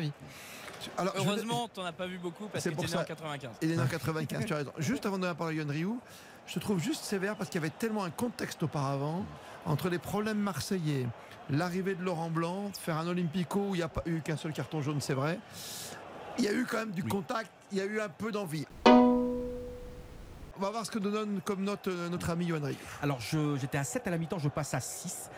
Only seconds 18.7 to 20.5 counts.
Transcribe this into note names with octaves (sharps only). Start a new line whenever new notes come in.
B3 D#4 B4